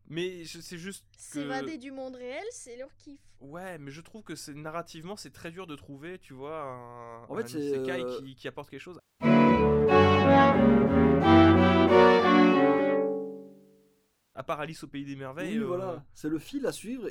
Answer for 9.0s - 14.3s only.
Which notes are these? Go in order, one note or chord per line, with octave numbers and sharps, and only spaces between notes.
D3 F#3 A#3 E4 B4
D2 D3 F#3
F#2 D3 G3 C#4 F#4
F#2 E3 A#3 C#4
C#2 C#3 G3 A#3
E2 C#3 G3 A#3
F#2 E3 A#3 E4 G4
F#3 B3 E4 G4
F#3 B3 F#4 A#4 D5
F#3 A#3 D4 F#4
D3 G3 C#4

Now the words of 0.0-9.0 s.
Mais c'est juste que... S'évader du monde réel, c'est leur kiff. Ouais, mais je trouve que narrativement c'est très dur de trouver, tu vois, un, En un euh, qui, qui apporte quelque chose.